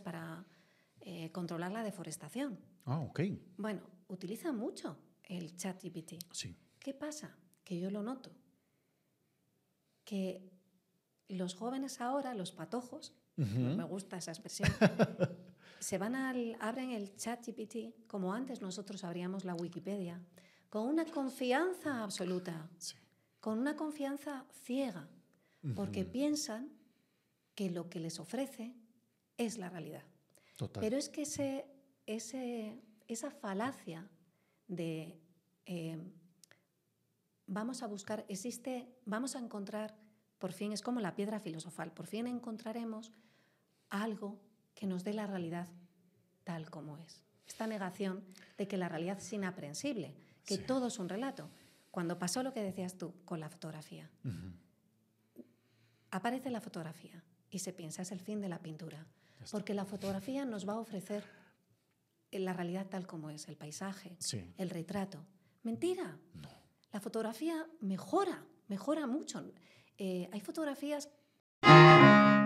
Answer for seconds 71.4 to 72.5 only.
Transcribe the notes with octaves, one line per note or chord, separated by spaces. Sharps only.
D#3 F4 G#4
C#3 G#3